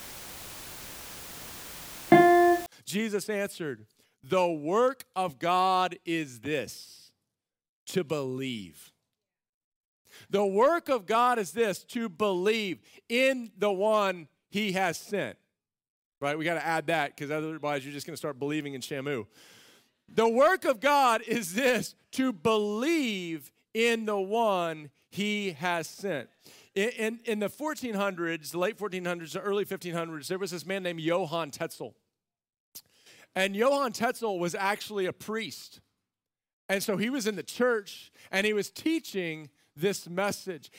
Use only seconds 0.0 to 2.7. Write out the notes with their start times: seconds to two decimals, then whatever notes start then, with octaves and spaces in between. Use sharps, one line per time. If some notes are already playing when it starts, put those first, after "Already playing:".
2.12 F4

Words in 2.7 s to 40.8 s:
Jesus answered, The work of God is this to believe. The work of God is this to believe in the one he has sent. Right? We got to add that because otherwise you're just going to start believing in Shamu. The work of God is this to believe in the one he has sent. In, in, in, the 1400s, the late 1400s, the early 1500s, there was this man named Johann Tetzel. And Johann Tetzel was actually a priest. And so he was in the church and he was teaching this message.